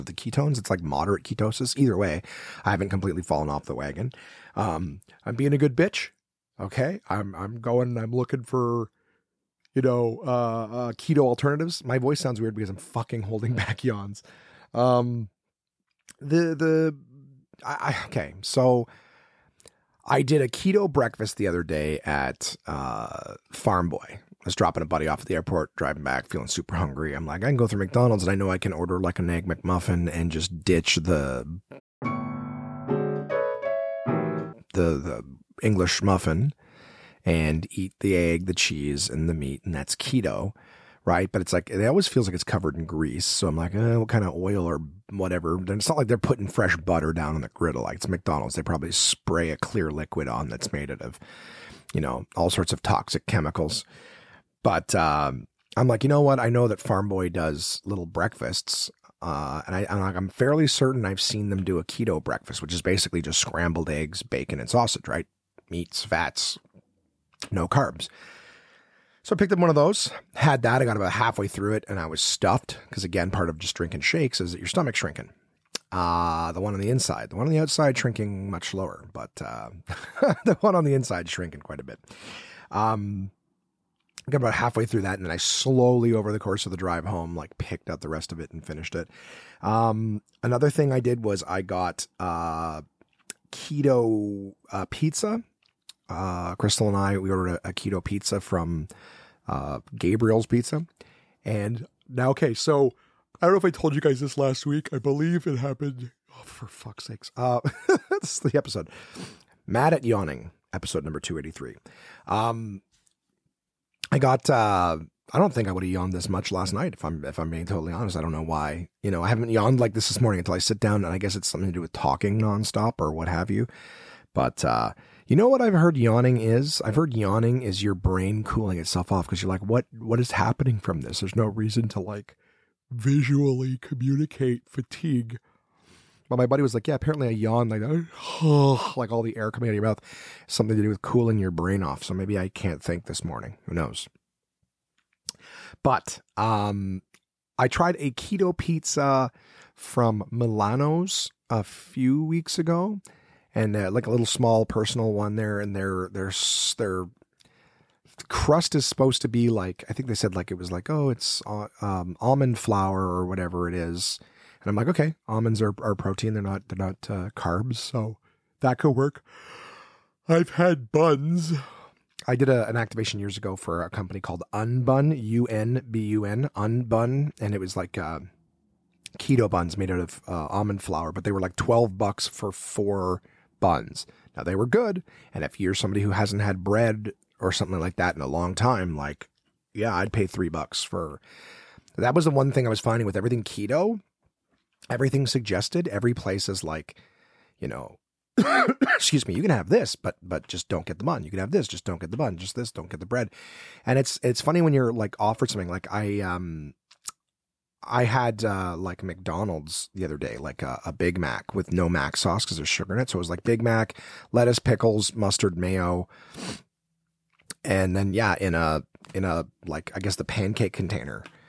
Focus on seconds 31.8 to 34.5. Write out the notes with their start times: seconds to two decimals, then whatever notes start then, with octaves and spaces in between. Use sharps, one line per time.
32.02 G1 A2 C#6 C#7
32.88 D3 F#3 G#3 C4
33.30 A4 B4 C#5 D#5
33.62 C#5 E5
34.06 A2 C3 D#3 E3 F#3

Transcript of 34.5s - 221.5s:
the the English muffin and eat the egg, the cheese, and the meat, and that's keto, right? But it's like it always feels like it's covered in grease. So I'm like, eh, what kind of oil or whatever? And it's not like they're putting fresh butter down on the griddle. Like it's McDonald's. They probably spray a clear liquid on that's made out of, you know, all sorts of toxic chemicals. But um, I'm like, you know what? I know that Farm Boy does little breakfasts. Uh, and I, I'm like, I'm fairly certain I've seen them do a keto breakfast, which is basically just scrambled eggs, bacon, and sausage, right? Meats, fats, no carbs. So I picked up one of those, had that. I got about halfway through it and I was stuffed because, again, part of just drinking shakes is that your stomach's shrinking. Uh, the one on the inside, the one on the outside shrinking much slower, but uh, the one on the inside shrinking quite a bit. Um, got about halfway through that and then I slowly over the course of the drive home like picked out the rest of it and finished it. Um another thing I did was I got uh keto uh pizza. Uh Crystal and I we ordered a, a keto pizza from uh Gabriel's Pizza. And now okay, so I don't know if I told you guys this last week. I believe it happened oh, for fuck's sakes. Uh this is the episode. Mad at Yawning, episode number 283. Um I got uh I don't think I would have yawned this much last night if I'm if I'm being totally honest. I don't know why. You know, I haven't yawned like this this morning until I sit down and I guess it's something to do with talking nonstop or what have you. But uh, you know what I've heard yawning is? I've heard yawning is your brain cooling itself off because you're like, what what is happening from this? There's no reason to like visually communicate fatigue. But my buddy was like, yeah, apparently I yawn like like all the air coming out of your mouth, something to do with cooling your brain off. So maybe I can't think this morning. Who knows? But um, I tried a keto pizza from Milano's a few weeks ago, and uh, like a little small personal one there, and their their their crust is supposed to be like I think they said like it was like oh it's uh, um, almond flour or whatever it is, and I'm like okay almonds are, are protein they're not they're not uh, carbs so that could work. I've had buns. I did a, an activation years ago for a company called Unbun U N B U N Unbun, and it was like uh, keto buns made out of uh, almond flour, but they were like twelve bucks for four buns. Now they were good, and if you're somebody who hasn't had bread or something like that in a long time, like, yeah, I'd pay three bucks for. That was the one thing I was finding with everything keto. Everything suggested, every place is like, you know, excuse me, you can have this, but but just don't get the bun. You can have this, just don't get the bun. Just this, don't get the bread. And it's it's funny when you're like offered something. Like I um I had uh, like McDonald's the other day, like a, a Big Mac with no mac sauce because there's sugar in it. So it was like Big Mac, lettuce, pickles, mustard, mayo, and then yeah, in a in a like I guess the pancake container.